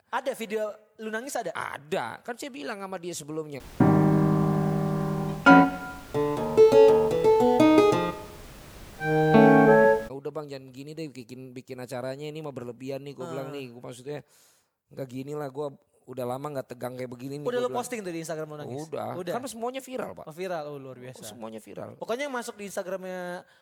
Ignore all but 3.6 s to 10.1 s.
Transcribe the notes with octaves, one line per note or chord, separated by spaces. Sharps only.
G#1 D#3 G3
F2 C#4 F#5 B5 F6
D3
D#2
A4
C#4
D#2
E3
A4
B3
D#4
G#4
F3
D#3 G5
A3 C#4 F#5
A4 C#5